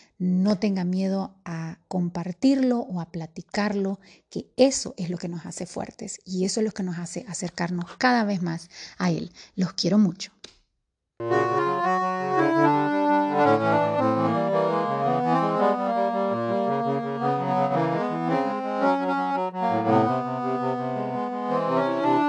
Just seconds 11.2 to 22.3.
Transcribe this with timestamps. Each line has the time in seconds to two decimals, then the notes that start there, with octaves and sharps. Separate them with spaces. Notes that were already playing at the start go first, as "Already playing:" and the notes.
Already playing: A#2
11.30 C#3 F#4
11.48 C#3
11.57 F4
11.66 F#3
11.83 F#3 F#4
12.01 F#3
12.20 C#3
12.37 D3 E4
12.55 D3
12.64 D4
12.73 G3
12.91 G3
13.09 G3
13.27 D3
13.37 D4
13.44 A2 C#4
13.62 E3
13.71 D4
13.80 A2
13.98 A2 C4
14.16 E3
14.25 A#3
14.34 G3
14.52 E3 A#3
14.70 G#3
14.87 C#3
15.05 E3 B3
15.23 E3
15.32 C4
15.42 G#3
15.59 G3 B3
15.77 G3
15.86 A#3
15.95 G3
16.12 G3
16.30 A#2
16.48 G3
16.66 C#3
16.84 C#3
17.02 C#3
17.20 C#3 B3
17.38 F#3
17.47 B3
17.56 C#3
17.73 E3 A#3
17.91 G#3
18.00 B3
18.10 E3
18.27 C#3 C4
18.45 G#3
18.63 G#3
18.80 F#3 C#4
18.98 F#3
19.08 C#4
19.16 F#3
19.34 F#3
19.52 F#3
19.62 A#3
19.70 A2
19.88 C3 B3
20.06 C3
20.24 C3
20.42 C3
20.59 C3
20.77 C3
20.95 G#3
21.13 G#3
21.31 G#3
21.49 E3 C4
21.67 C3
21.76 C#4
21.85 E3
22.03 C3 D4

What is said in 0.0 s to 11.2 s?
no tenga miedo a compartirlo o a platicarlo, que eso es lo que nos hace fuertes y eso es lo que nos hace acercarnos cada vez más a Él. Los quiero mucho.